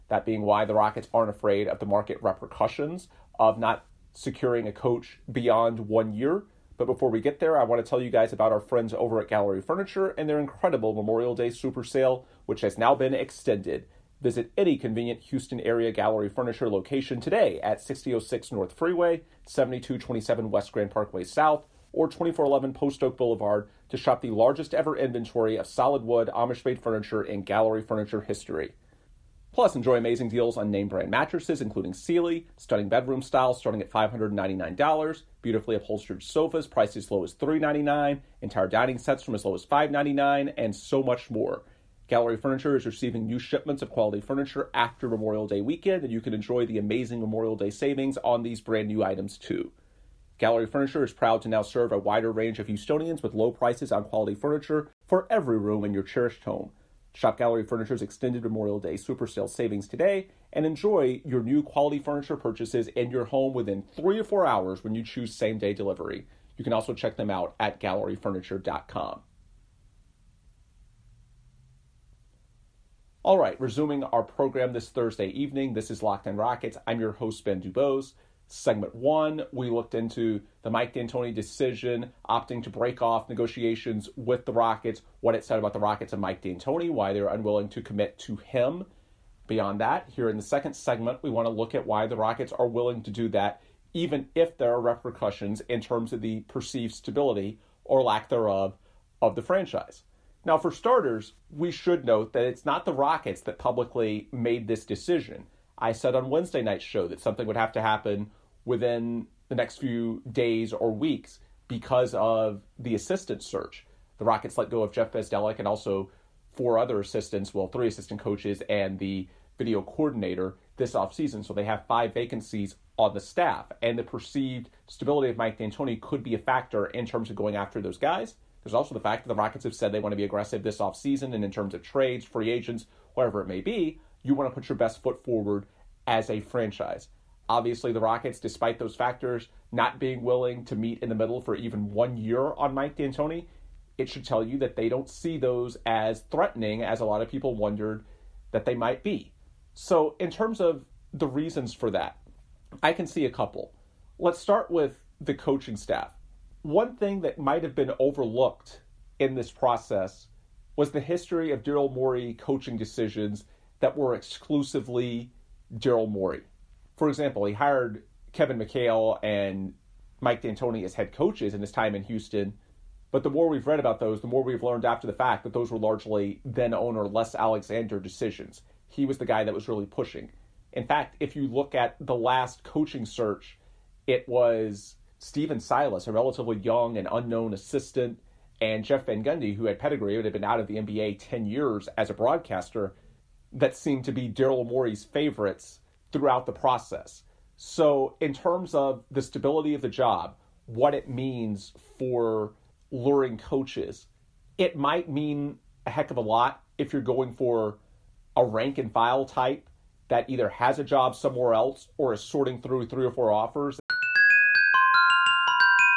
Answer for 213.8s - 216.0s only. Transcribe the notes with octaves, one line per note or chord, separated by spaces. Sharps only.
F#6
E7
G#6
D#7
G6
C6
F6
F7
F7
B5
G6
D#7